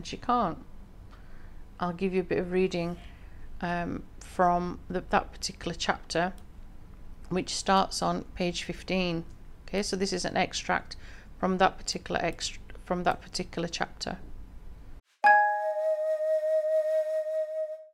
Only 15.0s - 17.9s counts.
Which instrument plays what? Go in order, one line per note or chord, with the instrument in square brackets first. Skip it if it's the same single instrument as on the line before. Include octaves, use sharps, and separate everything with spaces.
[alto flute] D#5 [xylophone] G#5 G#6